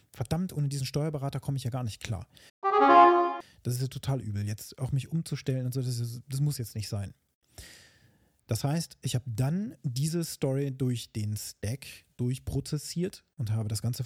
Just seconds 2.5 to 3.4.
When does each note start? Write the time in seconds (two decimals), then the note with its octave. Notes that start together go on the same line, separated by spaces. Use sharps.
2.64 G4
2.72 G#4
2.80 C#4
2.88 F4